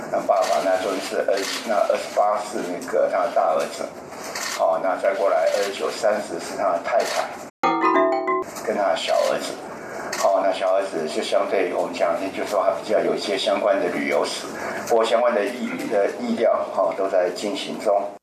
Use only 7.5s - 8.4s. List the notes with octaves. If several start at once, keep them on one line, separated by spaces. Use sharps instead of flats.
E4 A4 B4 F#5 G5 D6
E4 F#4 A4 B5
D4 F#4 E5
G5
F#4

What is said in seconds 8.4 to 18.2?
跟他的小儿子，哦，那小儿子就相对于我们讲，就说他比较有一些相关的旅游史，或相关的意的意料，哈，都在进行中。”